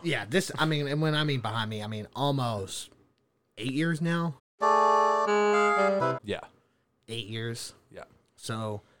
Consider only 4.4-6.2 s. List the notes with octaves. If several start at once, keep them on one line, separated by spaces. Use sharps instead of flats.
A3 G#4 D5
G#3
G#4 F5
G3
C3 E4 B4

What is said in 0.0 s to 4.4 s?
yeah, this I mean, and when I mean behind me, I mean almost eight years now.